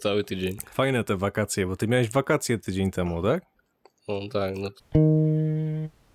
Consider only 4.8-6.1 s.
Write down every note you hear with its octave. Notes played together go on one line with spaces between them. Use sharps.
D#3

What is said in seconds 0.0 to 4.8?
cały tydzień. Fajne te wakacje, bo ty miałeś wakacje tydzień temu, tak? No tak, no to,